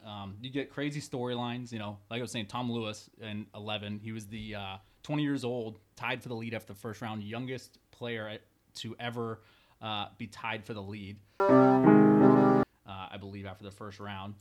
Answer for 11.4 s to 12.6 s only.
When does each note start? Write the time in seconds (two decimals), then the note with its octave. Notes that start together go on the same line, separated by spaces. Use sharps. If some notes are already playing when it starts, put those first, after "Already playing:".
Already playing: G3
11.49 C3
11.84 D#3 G#3
12.20 C3 G3
12.27 G#3
12.34 G3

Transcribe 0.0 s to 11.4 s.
Um, you get crazy storylines, you know. Like I was saying, Tom Lewis in 11, he was the uh, 20 years old, tied for the lead after the first round, youngest player to ever uh, be tied for the lead,